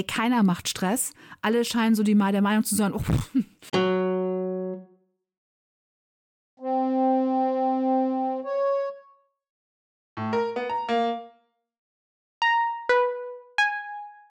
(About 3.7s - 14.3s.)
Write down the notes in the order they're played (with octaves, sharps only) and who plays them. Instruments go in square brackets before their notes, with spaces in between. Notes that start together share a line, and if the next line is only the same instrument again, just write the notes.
[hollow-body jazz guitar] F#3
[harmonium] C4
C#5
[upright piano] A2
A#4
B3
A#5
A#3
[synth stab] A#5
B4
G#5